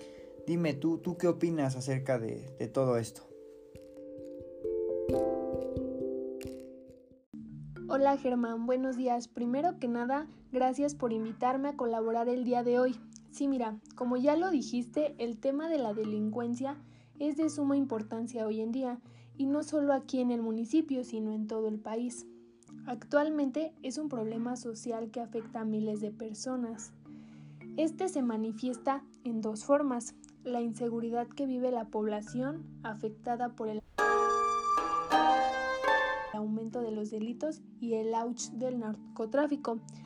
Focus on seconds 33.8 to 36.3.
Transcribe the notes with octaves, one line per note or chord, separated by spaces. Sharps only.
A#3 G#4 D6
E3
B3 D#4 G5
C5
C#5 A5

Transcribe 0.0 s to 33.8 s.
Dime, ¿tú, ¿tú qué opinas acerca de, de todo esto? Hola Germán, buenos días. Primero que nada, gracias por invitarme a colaborar el día de hoy. Sí, mira, como ya lo dijiste, el tema de la delincuencia es de suma importancia hoy en día, y no solo aquí en el municipio, sino en todo el país. Actualmente es un problema social que afecta a miles de personas. Este se manifiesta en dos formas, la inseguridad que vive la población afectada por el